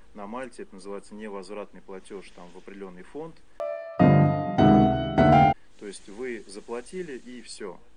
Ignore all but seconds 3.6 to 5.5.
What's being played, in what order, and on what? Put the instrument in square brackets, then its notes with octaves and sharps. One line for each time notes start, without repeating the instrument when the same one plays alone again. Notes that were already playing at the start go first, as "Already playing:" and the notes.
Already playing: [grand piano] D5 E5
[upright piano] G2 D3 F3 [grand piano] D#5 F5
[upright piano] C#2 C3 D#3 [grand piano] E5 F#5
[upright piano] F1 D#2 D3 [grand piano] E5 F#5
[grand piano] F5 G5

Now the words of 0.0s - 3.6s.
на Мальте это называется невозвратный платеж там, в определенный фонд.